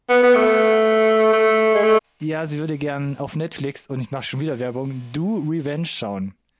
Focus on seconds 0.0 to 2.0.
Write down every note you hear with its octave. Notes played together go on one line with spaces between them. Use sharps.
B3
B3
A3
A3
G#3
A3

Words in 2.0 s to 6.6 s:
ja, sie würde gern auf Netflix, und ich mache schon wieder Werbung, Do Revenge schauen.